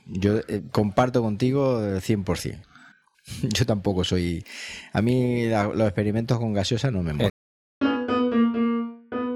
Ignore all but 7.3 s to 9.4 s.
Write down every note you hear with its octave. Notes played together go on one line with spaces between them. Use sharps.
C#4
B3
B3
A#3
A#3
B3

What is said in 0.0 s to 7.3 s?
Yo eh, comparto contigo el 100%. Yo tampoco soy... A mí la- los experimentos con gaseosa no me molan.